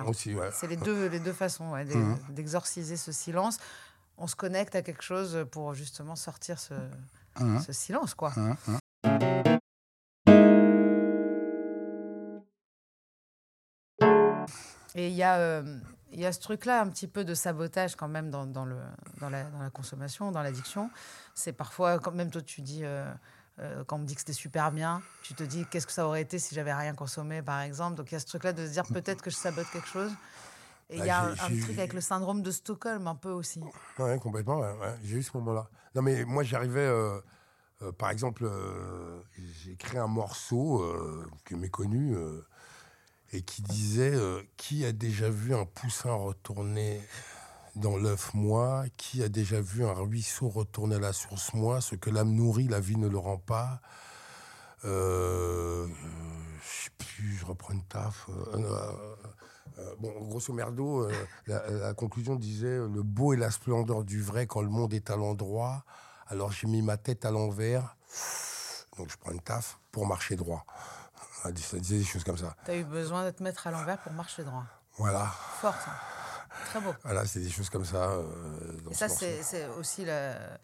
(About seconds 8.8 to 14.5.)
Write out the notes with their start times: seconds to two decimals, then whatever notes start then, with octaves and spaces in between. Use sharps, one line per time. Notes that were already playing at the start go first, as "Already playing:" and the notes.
9.04 A2 C#3
9.20 C3 F#3
9.45 D#3 E3 A#3
10.27 G#3 A#3 D#4 E4
14.01 D3 F#3 A3 G#4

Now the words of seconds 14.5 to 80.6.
Et il y, a, euh, y a ce truc-là, un petit peu de sabotage quand même dans, dans le, dans, la, dans la consommation, dans l'addiction. C'est parfois, quand même toi tu dis, euh, euh, quand on me dit que c'était super bien, tu te dis qu'est-ce que ça aurait été si j'avais rien consommé, par exemple? Donc il y a ce truc-là de se dire peut-être que je sabote quelque chose. Et il y a Bah, un, un truc avec le syndrome de Stockholm, un peu aussi. Ouais, complètement. ouais, ouais. J'ai eu ce moment-là. Non, mais moi, j'arrivais. Euh, par exemple, euh, j'ai créé un morceau euh, que méconnu euh, et qui disait Qui a déjà vu un poussin retourner dans l'œuf, moi? Qui a déjà vu un ruisseau retourner à la source, moi? Ce que l'âme nourrit, la vie ne le rend pas. Je sais plus, je reprends une taf. bon, grosso merdo, la, la conclusion disait le beau et la splendeur du vrai quand le monde est à l'endroit. Alors j'ai mis ma tête à l'envers. Donc je prends une taf pour marcher droit. Ça disait des choses comme ça. Tu as eu besoin de te mettre à l'envers pour marcher droit. Voilà. Fort, ça. Très beau. Voilà, c'est des choses comme ça. euh, dans Et ce ça, c'est aussi le-